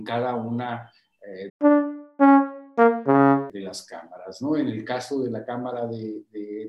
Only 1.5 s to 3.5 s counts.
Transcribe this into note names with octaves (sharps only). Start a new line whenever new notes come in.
D4
C#4
A#3
C#3